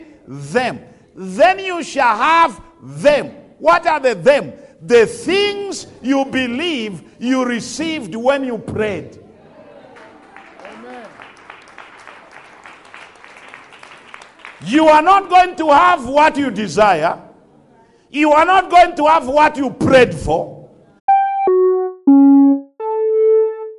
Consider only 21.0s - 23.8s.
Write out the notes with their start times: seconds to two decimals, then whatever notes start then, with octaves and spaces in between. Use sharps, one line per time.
21.08 G5
21.47 F#4
22.07 C#4
22.80 A4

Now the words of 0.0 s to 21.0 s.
them. Then you shall have them. What are the them? The things you believe you received when you prayed. You are not going to have what you desire. You are not going to have what you prayed for.